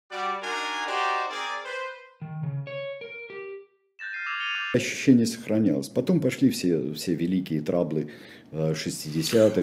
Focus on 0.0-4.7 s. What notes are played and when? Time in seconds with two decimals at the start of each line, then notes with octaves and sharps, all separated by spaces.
0.11 G3 F#4 D5
0.43 D4 D#4 F#4 A#4 G#5 C6
0.87 D#4 F#4 G4 C5 D5
1.30 C4 G#4 A#4 D5
1.65 B4 C5
2.22 D#3
2.43 C#3
2.67 C#5
3.01 A#4
3.30 G4
3.99 F#6 G6 A6 A#6 E7
4.13 F6 A6 C7 D#7
4.26 D6 E6 G#6 A#6 E7 F7
4.40 A6 C#7 D#7 F7 G7
4.55 D6 F#6 G6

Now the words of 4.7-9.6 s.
ощущение сохранялось. Потом пошли все, все великие траблы 60-х